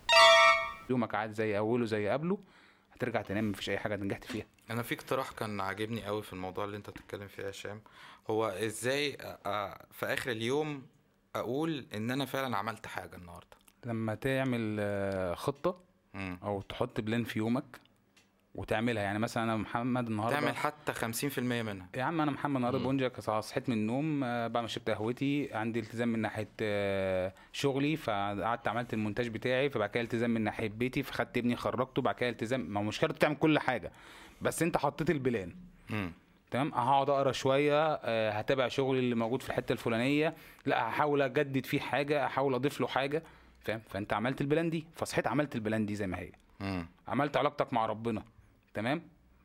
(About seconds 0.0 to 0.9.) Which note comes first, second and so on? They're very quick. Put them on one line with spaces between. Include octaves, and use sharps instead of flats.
A#5 E5 D6 C#6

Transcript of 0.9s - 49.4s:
يومك عاد زي أوله زي قبله. هترجع تنام مفيش أي حاجة نجحت فيها. أنا في اقتراح كان عاجبني قوي في الموضوع اللي أنت بتتكلم فيه يا هشام. هو إزاي في آخر اليوم أقول إن أنا فعلا عملت حاجة النهارده؟ لما تعمل آه، خطة. أو تحط بلان في يومك وتعملها. يعني مثلا أنا محمد النهارده تعمل حتى 50% منها. يا عم أنا محمد النهارده بونجا صحيت من النوم آه، بعد ما شربت قهوتي عندي التزام من ناحية آه، شغلي فقعدت عملت المونتاج بتاعي فبعد كده التزام من ناحية بيتي فخدت ابني خرجته بعد كده التزام ما هو مشكلته تعمل كل حاجة بس أنت حطيت ال plan. تمام؟ هقعد أقرأ شوية آه، هتابع شغلي اللي موجود في الحتة الفلانية لا هحاول أجدد فيه حاجة احاول أضيف له حاجة فاهم؟ فأنت عملت ال plan دي فصحيت عملت ال plan دي زي ما هي. عملت علاقتك مع ربنا. تمام؟